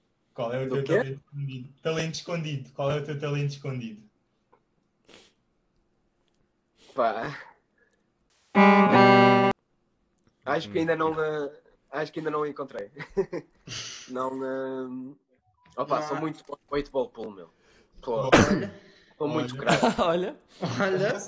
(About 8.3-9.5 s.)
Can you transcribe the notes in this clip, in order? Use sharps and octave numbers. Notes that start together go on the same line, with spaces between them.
G3 G#3
B2 G3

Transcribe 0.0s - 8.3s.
Qual é o Do teu quê? talento escondido? Talento escondido. Qual é o teu talento escondido? Pá,